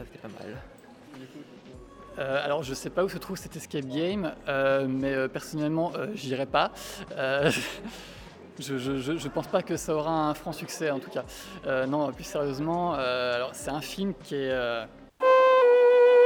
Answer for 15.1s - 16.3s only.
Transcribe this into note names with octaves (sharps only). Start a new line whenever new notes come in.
C5
B4